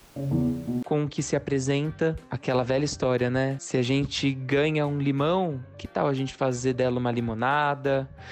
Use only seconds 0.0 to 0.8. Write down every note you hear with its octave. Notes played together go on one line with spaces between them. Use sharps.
C#3
E2 E3
B2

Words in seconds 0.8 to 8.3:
com o que se apresenta, aquela velha história, né? Se a gente ganha um limão, que tal a gente fazer dela uma limonada?